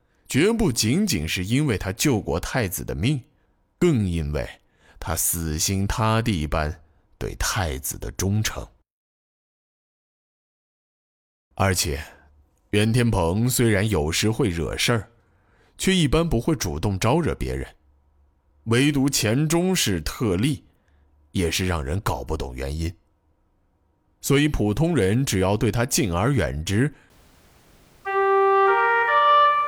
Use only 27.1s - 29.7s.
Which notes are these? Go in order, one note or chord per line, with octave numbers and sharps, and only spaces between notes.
G4
A#4
D5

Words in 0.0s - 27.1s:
绝不仅仅是因为他救过太子的命，更因为他死心塌地般对太子的忠诚。而且，袁天鹏虽然有时会惹事儿。却一般不会主动招惹别人，唯独钱钟是特例，也是让人搞不懂原因。所以普通人只要对他敬而远之，